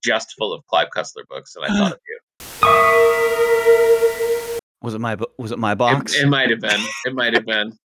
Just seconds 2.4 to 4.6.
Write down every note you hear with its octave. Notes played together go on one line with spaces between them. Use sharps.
A#4 E5 C#6 D#6